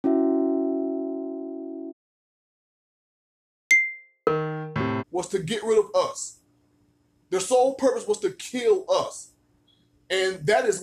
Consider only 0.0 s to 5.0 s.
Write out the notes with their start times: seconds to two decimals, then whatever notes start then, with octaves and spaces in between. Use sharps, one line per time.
0.04 C#4 E4 F#4 E5
3.71 C7
4.27 D#3 A#4
4.76 A2 C3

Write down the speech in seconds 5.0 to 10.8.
was to get rid of us. Their sole purpose was to kill us. And that is